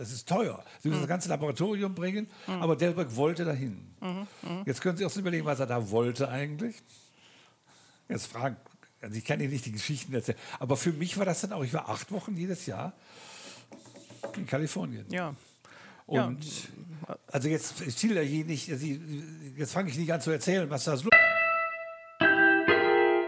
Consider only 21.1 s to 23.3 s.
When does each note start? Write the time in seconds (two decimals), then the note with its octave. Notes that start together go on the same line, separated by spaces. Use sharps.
21.12 E5
22.21 E4 G4 G6
22.68 F4 G#4 A#4 E5 G5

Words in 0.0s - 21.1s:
Das ist teuer. Sie müssen mhm. das ganze Laboratorium bringen, mhm. aber Delbrück wollte dahin. Mhm. mhm. Jetzt können Sie auch überlegen, was er da wollte eigentlich. Jetzt fragen, also ich kann Ihnen nicht die Geschichten erzählen, aber für mich war das dann auch, ich war acht Wochen jedes Jahr in Kalifornien. Ja. Und ja. also jetzt schilder hier nicht, jetzt fange ich nicht an zu erzählen, was da so